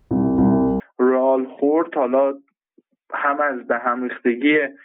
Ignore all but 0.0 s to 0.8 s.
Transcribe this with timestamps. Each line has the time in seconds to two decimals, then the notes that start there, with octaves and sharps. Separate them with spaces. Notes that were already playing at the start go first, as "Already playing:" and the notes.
0.11 C2
0.38 C2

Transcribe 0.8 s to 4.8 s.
رال خورد حالا هم از به هم ریختگی